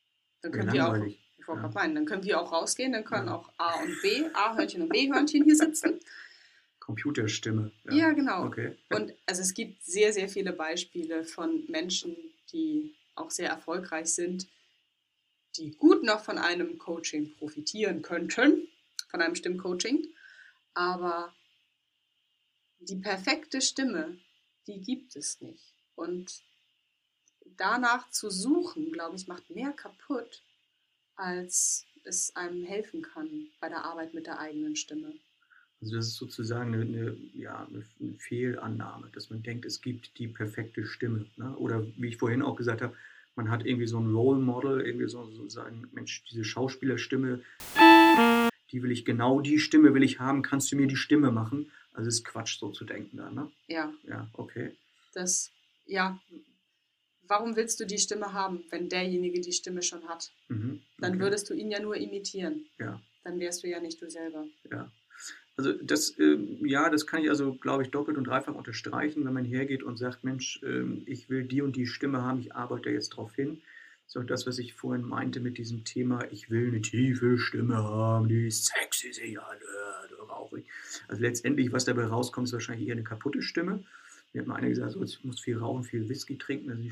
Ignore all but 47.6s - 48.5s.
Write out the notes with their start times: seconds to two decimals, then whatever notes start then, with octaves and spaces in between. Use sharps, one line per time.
47.76 E4 A5
48.17 A#3